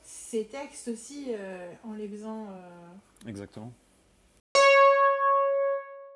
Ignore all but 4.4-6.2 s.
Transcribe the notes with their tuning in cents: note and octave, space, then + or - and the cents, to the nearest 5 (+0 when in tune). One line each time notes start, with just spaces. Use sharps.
C#5 -5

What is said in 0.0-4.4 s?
ses textes aussi euh, en les faisant, euh, Exactement.